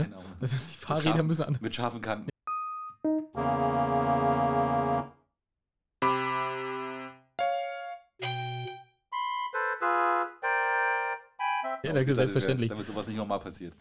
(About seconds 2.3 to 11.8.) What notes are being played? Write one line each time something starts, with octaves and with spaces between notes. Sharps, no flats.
D#6
D#4
E2 C#3 A#3
C3 B5 D6
C#5 F5
B2 G5
B5 C6
A4 B4 C5
F4 G#4 B4 E6
A#4 C5 D5 G5
G5 G#5 B5
C4 E5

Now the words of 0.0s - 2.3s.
Genau. Also die Fahrräder Scharfen- müssen anders. Mit scharfen Kanten.